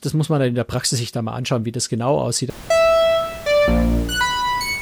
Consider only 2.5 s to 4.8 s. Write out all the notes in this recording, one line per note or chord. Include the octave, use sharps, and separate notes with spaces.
E5
D5
A#1
F#6
B5
C#7